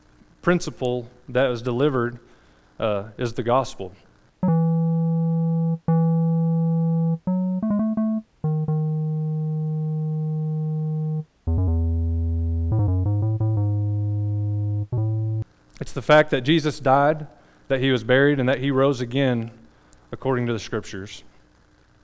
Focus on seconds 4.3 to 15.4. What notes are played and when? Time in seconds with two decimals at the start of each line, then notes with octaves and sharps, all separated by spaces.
4.43 F#3
4.48 E3
5.88 E3
7.27 F#3
7.62 A3
7.70 G#3
7.79 A3
7.97 A3
8.44 D#3
8.68 D#3
11.47 E2
11.58 F#2
11.67 E2
12.72 A2
12.79 G#2
12.88 F#2
13.05 G#2
13.22 A2
13.40 A2
13.57 G#2
14.92 B2
14.97 A2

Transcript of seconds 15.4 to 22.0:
It's the fact that Jesus died, that he was buried, and that he rose again according to the scriptures.